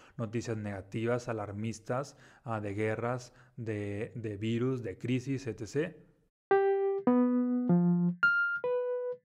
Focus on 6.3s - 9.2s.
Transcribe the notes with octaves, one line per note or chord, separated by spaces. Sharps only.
G4
B3
F3
F6
B4